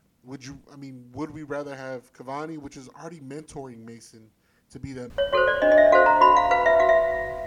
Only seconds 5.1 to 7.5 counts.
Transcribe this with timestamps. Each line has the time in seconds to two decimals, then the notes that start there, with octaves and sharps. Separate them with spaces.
5.18 C#5
5.33 F#4 A4 C5 C#5
5.48 D5
5.62 D4 D#5
5.72 D#5
5.78 E5
5.92 F#4 A4 C5 F5
6.06 A#5
6.21 F#4 B5
6.37 F5
6.51 B4 F5
6.66 E5
6.80 F#4 F5
6.89 E5